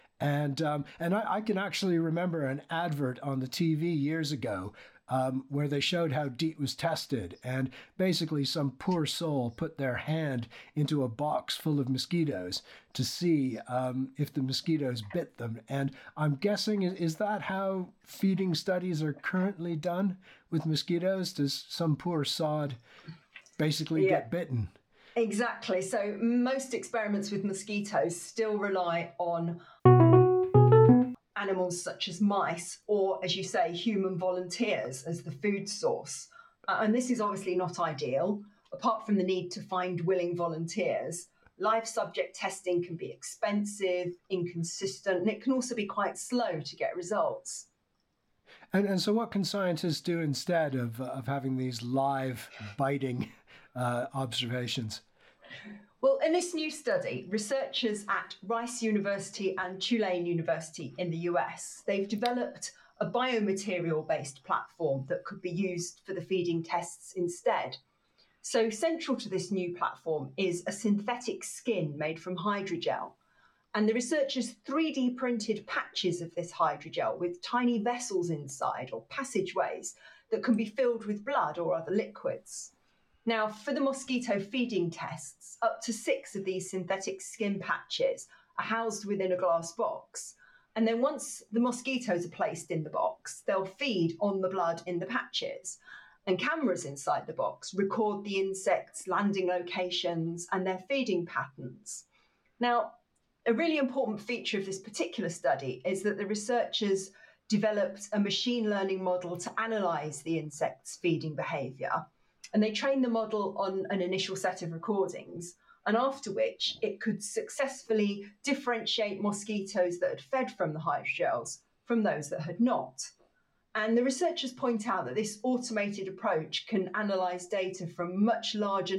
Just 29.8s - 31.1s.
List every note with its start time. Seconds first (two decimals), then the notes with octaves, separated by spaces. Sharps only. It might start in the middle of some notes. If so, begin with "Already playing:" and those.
29.85 B2 F#4
30.00 E4
30.13 F#4
30.54 B2 G#4
30.72 A4
30.89 B3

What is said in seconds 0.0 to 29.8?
And um, and I, I, can actually remember an advert on the TV years ago um, where they showed how DEET was tested. And basically, some poor soul put their hand into a box full of mosquitoes to see um, if the mosquitoes bit them. And I'm guessing, is that how feeding studies are currently done with mosquitoes? Does some poor sod basically yeah. get bitten? Exactly. So, most experiments with mosquitoes still rely on